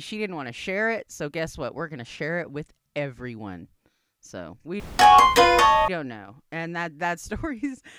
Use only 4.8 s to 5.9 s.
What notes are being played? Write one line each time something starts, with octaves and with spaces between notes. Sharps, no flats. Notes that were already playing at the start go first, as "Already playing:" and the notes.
F#4 G#5 C#6
C6
F4 B4 C6
C#5 D#5 A5